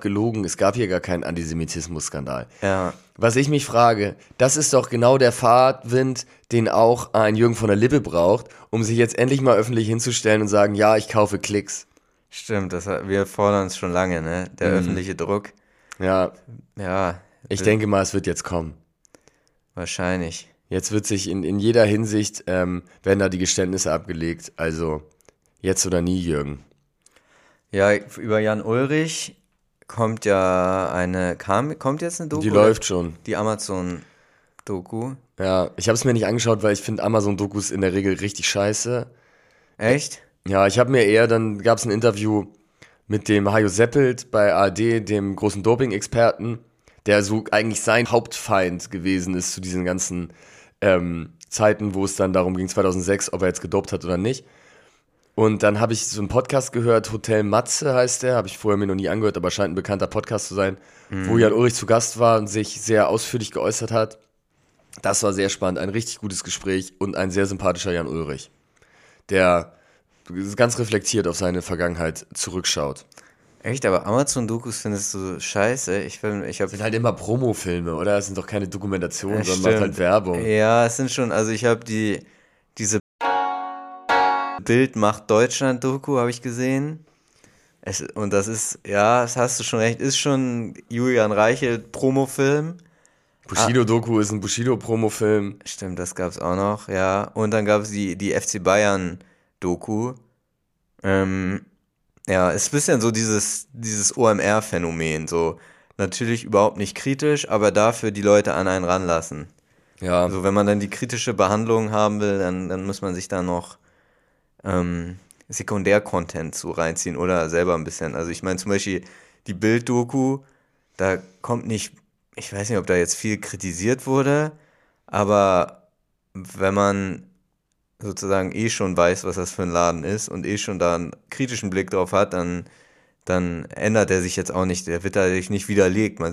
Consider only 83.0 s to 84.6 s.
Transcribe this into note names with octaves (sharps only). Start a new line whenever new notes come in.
A#3 C#4 F#4
A#3 C#4 F#4